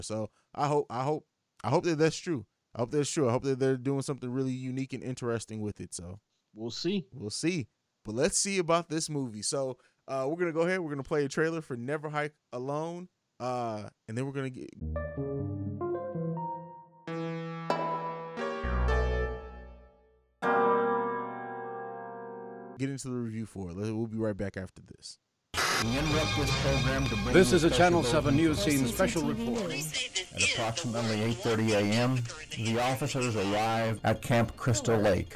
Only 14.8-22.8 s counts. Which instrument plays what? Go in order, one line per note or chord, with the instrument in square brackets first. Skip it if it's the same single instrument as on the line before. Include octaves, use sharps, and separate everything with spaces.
[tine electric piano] D#2
D5
C#3
G2
G#3
F4
C5
E3
A#5
[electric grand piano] E3
[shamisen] E4
[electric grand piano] A#3 G4 C#5
[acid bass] B1
[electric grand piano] A4 D5 G#5
[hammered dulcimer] B2 G3 A#3 C4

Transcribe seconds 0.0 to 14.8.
So I hope I hope I hope that that's true. I hope that's true. I hope that they're doing something really unique and interesting with it. So We'll see. we'll see. But let's see about this movie. So uh, we're gonna go ahead. We're gonna play a trailer for Never Hike Alone, uh, and then we're gonna get,